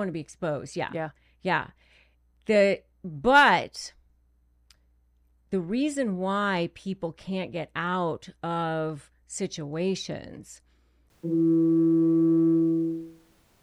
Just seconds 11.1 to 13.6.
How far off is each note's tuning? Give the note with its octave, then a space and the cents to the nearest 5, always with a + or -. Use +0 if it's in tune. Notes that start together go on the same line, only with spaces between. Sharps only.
E3 -10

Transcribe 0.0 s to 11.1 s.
want to be exposed. Yeah. Yeah. Yeah. The but the reason why people can't get out of situations